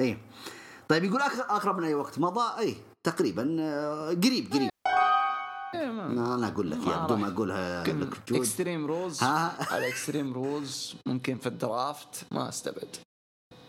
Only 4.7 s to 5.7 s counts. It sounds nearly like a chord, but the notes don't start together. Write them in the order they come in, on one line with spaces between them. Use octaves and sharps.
F#5 G6 C#6 D#6 G5